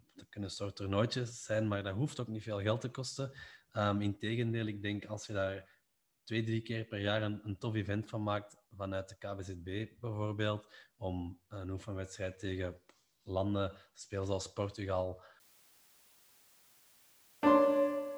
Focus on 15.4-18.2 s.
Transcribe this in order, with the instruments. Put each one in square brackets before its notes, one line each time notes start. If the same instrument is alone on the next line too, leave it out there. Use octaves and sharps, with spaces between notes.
[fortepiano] D4 C6 [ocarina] C#5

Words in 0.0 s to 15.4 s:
dat kunnen soort toernooitjes zijn, maar dat hoeft ook niet veel geld te kosten. Um, Integendeel, ik denk als je daar twee, drie keer per jaar een, een tof event van maakt, vanuit de KBZB bijvoorbeeld, om een oefenwedstrijd tegen landen, speel zoals Portugal,